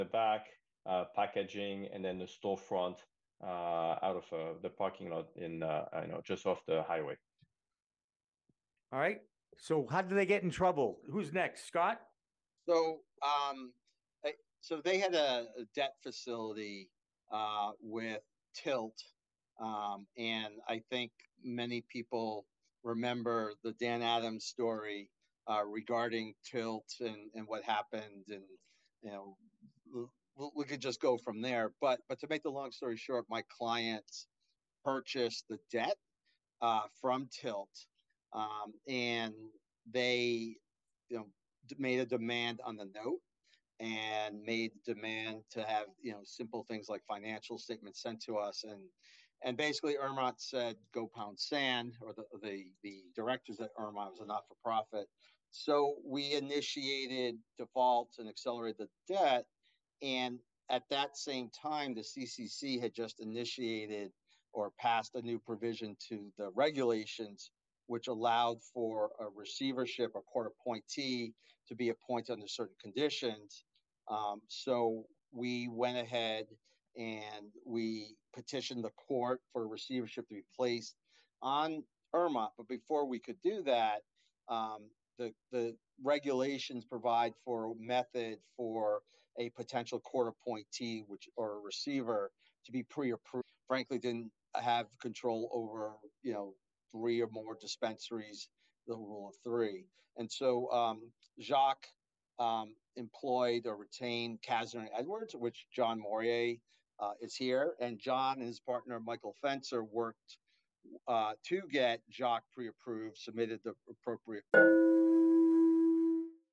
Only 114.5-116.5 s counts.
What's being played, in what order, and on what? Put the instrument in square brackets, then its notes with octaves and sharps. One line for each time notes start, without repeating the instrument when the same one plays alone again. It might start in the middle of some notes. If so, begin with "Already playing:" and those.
[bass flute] E4 [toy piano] C5 D#5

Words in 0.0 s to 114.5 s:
the back, uh, packaging, and then the storefront uh, out of uh, the parking lot in uh, you know just off the highway. All right. So how did they get in trouble? Who's next, Scott? So um, so they had a, a debt facility uh, with Tilt, um, and I think many people remember the Dan Adams story uh, regarding tilt and, and what happened and you know we could just go from there. But but to make the long story short my clients purchased the debt uh, from tilt um, and they you know made a demand on the note and made demand to have you know simple things like financial statements sent to us and and basically Ermont said go pound sand or the the, the directors at Ermont was a not-for-profit so we initiated defaults and accelerated the debt. And at that same time, the CCC had just initiated or passed a new provision to the regulations, which allowed for a receivership or court appointee to be appointed under certain conditions. Um, so we went ahead and we petitioned the court for receivership to be placed on Ermont. But before we could do that, um, the the regulations provide for a method for a potential court appointee, which or a receiver, to be pre-approved. Frankly, didn't have control over you know three or more dispensaries, the rule of three, and so um, Jacques um, employed or retained Casner Edwards, which John Morier uh, is here, and John and his partner Michael Fencer worked uh, to get Jacques pre-approved, submitted the appropriate